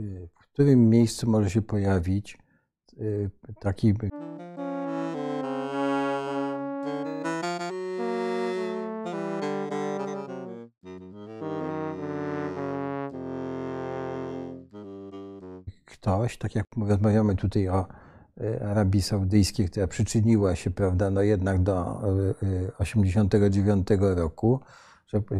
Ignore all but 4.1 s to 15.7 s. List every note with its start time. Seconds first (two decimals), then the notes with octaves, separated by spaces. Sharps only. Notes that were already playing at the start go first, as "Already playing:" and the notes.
Already playing: D4
4.19 E3
4.38 F3
4.57 F3 C#4
4.86 E3
5.14 D3 C4
5.43 C#3
5.71 C#4
6.28 C#4
6.85 D3
7.04 D#3
7.24 E3
7.42 F3
7.59 F3
7.70 F#3
7.99 A#3
8.56 A3
9.05 F3
9.13 E3 G3
9.41 D3
9.70 D3 G3
9.99 C#3
10.06 D3
10.15 C#3
10.27 C3 F#3
10.46 A#2
10.84 F#2
10.99 F#2
11.12 G#2
11.27 A2
11.41 G2 D#3
11.60 F2
11.69 F#2
11.98 D3
12.56 C#3
13.12 F2 C3
14.73 G#2
14.84 G2
15.11 G2
15.41 F#2